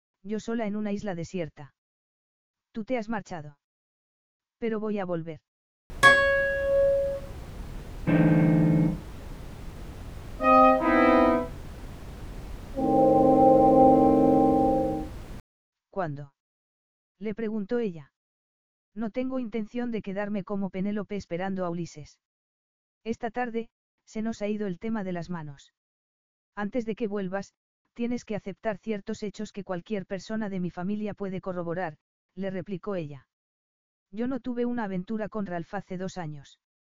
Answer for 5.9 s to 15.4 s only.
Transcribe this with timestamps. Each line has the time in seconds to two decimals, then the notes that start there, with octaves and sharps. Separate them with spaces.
6.03 C#5
8.07 D3 E3 G3 A3 D#4 C5
10.41 C4 D#5
10.81 B3 C4 D#4 E4
12.77 A2 D#3 C4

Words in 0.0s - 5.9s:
yo sola en una isla desierta. Tú te has marchado. Pero voy a volver.